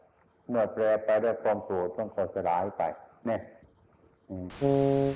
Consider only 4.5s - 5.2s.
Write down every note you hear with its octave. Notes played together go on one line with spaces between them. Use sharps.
C#3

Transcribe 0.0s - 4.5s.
เมื่อแปรไปด้วยความโกรธต้องก็สลายไปเนี่ย